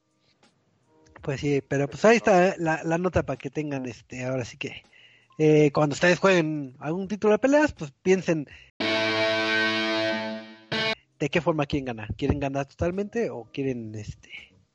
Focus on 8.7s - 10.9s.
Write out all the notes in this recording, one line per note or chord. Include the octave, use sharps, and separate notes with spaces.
A3 E4
A3